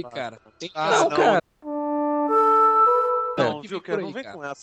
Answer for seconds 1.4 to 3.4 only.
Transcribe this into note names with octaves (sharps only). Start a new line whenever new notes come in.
D4
A4 E6
B4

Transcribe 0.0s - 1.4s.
cara. Tem Ah, Não, não, cara.